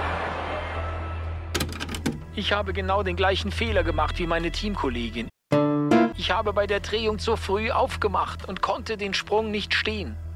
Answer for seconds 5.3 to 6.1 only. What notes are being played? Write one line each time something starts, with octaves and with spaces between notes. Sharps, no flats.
D3
A#3 E4 F4 B4